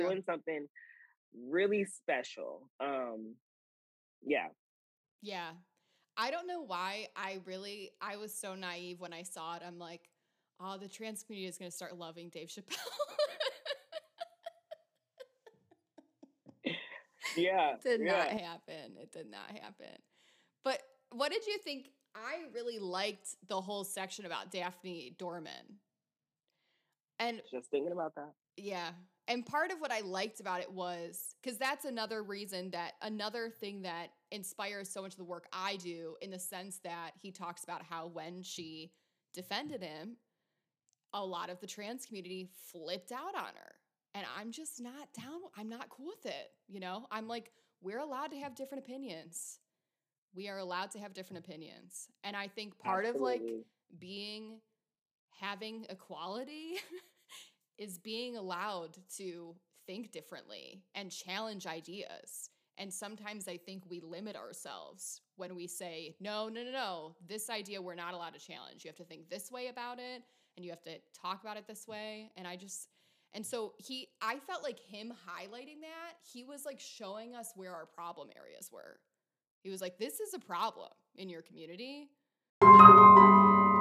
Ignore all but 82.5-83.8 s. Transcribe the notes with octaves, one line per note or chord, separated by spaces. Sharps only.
G3 C6
D#6
G3
C6
G3 B5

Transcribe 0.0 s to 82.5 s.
doing something really special. Um yeah. Yeah. I don't know why I really I was so naive when I saw it. I'm like, oh, the trans community is gonna start loving Dave Chappelle. yeah. It did yeah. not happen. It did not happen. But what did you think I really liked the whole section about Daphne Dorman. And just thinking about that. Yeah. And part of what I liked about it was because that's another reason that another thing that inspires so much of the work I do in the sense that he talks about how when she defended him, a lot of the trans community flipped out on her. And I'm just not down. I'm not cool with it. You know, I'm like, we're allowed to have different opinions we are allowed to have different opinions. And I think part Absolutely. of like being having equality is being allowed to think differently and challenge ideas. And sometimes I think we limit ourselves when we say, no, no, no, no, this idea we're not allowed to challenge. You have to think this way about it and you have to talk about it this way. And I just, and so he, I felt like him highlighting that, he was like showing us where our problem areas were. He was like, This is a problem in your community.